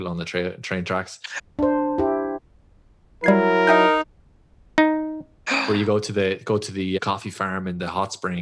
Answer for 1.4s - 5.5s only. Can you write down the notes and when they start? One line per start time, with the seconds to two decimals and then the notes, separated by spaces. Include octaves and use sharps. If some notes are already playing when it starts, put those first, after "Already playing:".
1.59 D4 C5
1.98 E4 G4
3.24 F#3 G3 E4 A#4 G#6 C7
3.67 D#4 E5 G#5 G6
4.78 D#4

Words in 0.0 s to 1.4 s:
along the tra- train tracks,